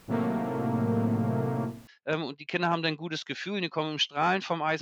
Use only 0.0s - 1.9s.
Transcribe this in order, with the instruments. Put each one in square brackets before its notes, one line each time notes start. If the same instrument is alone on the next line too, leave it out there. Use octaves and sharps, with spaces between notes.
[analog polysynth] A2 C3 D#3 F#3 A3 A#3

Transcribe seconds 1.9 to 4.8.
ähm, und die Kinder haben dann ein gutes Gefühl, die kommen im Strahlen vom Eis